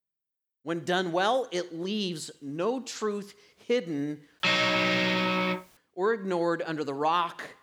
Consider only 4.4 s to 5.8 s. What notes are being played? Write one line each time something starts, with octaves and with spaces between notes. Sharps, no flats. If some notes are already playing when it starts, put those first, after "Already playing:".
F#3 D#4